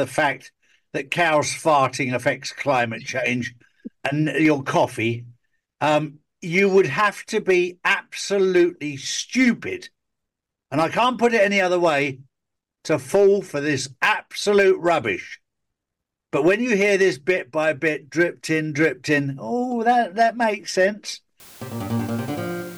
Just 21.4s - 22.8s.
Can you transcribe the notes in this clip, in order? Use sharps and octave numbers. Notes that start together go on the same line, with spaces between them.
C3
A#2
G2
A#2
G2
A#2
C3
D3
F3